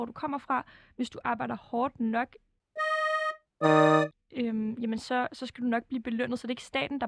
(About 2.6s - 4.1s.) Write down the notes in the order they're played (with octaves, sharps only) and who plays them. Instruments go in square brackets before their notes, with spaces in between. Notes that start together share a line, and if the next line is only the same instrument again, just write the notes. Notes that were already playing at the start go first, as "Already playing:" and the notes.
[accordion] D#5
[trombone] D#3 [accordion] D5 D#6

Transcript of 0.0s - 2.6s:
du kommer fra, hvis du arbejder hårdt nok,